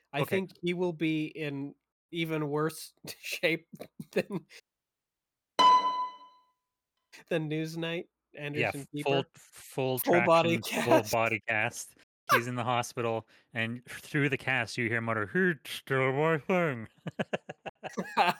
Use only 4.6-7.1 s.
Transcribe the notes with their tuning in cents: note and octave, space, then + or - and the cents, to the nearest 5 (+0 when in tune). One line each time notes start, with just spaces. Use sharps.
B5 +25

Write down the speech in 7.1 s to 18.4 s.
than Newsnight. yeah, Anderson Keeper. full full Full body cast. full body cast. He's in the hospital, and through the cast, you hear mutter, "He'd steal my thing."